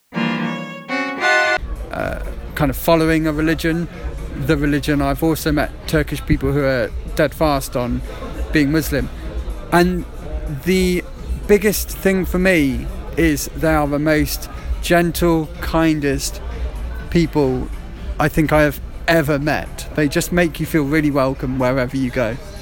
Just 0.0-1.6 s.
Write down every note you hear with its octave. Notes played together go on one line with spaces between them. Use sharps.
E3 F3 G3 A#3 D4 F4
C#5
C4 C#4 F#4
F4 G4 D#5 F#5 A5 C6